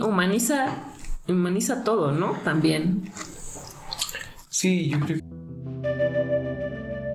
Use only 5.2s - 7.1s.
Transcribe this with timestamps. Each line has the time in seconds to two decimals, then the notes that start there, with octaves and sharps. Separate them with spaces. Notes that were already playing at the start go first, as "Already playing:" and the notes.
Already playing: E2
5.31 E3
5.49 C3
5.66 C3
5.84 E2 D5
5.99 E3 D5
6.14 D5
6.18 C3
6.29 D5
6.36 E2
6.44 D5
6.54 C2
6.60 D5
6.71 A3 D5
6.88 C2 D5